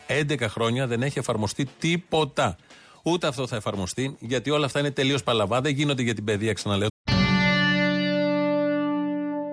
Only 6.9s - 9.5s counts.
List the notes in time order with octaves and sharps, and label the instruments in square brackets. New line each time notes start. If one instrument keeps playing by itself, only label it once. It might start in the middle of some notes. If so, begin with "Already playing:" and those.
[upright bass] C#3 F#3 [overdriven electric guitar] D4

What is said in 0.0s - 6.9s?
11 χρόνια δεν έχει εφαρμοστεί τίποτα. Ούτε αυτό θα εφαρμοστεί, γιατί όλα αυτά είναι τελείως παλαβά. Δεν γίνονται για την παιδεία, ξαναλέω.